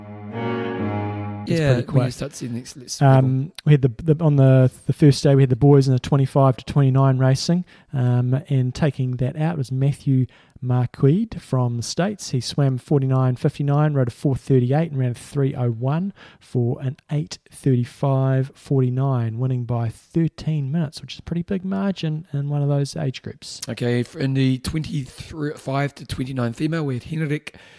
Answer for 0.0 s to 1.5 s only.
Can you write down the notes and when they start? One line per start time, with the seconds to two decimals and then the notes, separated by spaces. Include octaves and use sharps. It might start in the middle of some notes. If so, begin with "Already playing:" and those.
Already playing: G#2
0.31 A#2 A#3 C#4 F#4
0.77 G#2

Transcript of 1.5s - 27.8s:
It's yeah pretty quick. start seeing next. Um, we had the, the on the the first day we had the boys in the 25 to 29 racing, um, and taking that out was Matthew Marquide from the states. He swam 49.59, rode a 4:38, and ran a 3:01 for an 8:35.49, winning by 13 minutes, which is a pretty big margin in one of those age groups. Okay, in the 25 to 29 female, we had Henrik